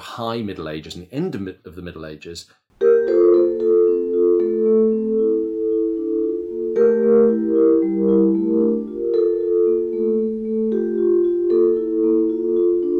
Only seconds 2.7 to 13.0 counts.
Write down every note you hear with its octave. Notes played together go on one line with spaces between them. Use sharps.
A#3 G4 A#4
F4 A4 C5
A#3 A4
F4 A4
C4
F4
A3 A4
A3
C4
E4
E4
E4
D4
F4
A#3
A3 G4 A#4
A3
E4
E4
G3
E4
A3
D4
F4
F4 A4
F4
A#3
A3
A3
A3
F4 G4
F4
F4
A#3 A4
E4
A#3
F4
F4
D4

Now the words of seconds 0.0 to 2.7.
of high Middle Ages and the end of, of the Middle Ages,